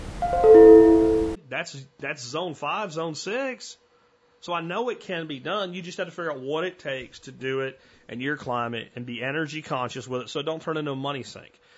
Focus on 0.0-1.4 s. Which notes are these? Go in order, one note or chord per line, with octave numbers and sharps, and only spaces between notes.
F5
C5
A4
E4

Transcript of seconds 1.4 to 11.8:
That's that's zone five, zone six. So I know it can be done. You just have to figure out what it takes to do it in your climate and be energy conscious with it so don't turn into a money sink.